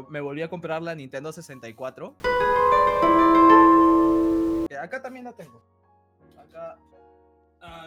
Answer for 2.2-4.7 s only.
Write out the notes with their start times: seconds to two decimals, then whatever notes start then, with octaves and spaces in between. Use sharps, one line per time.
2.24 B4
2.40 G#4
2.56 C5
2.72 D5
2.87 C5
3.02 E4
3.18 D5
3.35 C5
3.49 A4